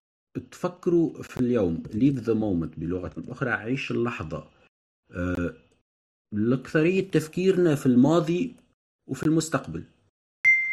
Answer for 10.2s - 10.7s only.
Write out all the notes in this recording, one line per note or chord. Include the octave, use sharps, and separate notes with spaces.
C7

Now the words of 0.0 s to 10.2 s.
تفكروا في اليوم. Live the moment بلغة أخرى عيش اللحظة. الأكثرية تفكيرنا في الماضي وفي المستقبل.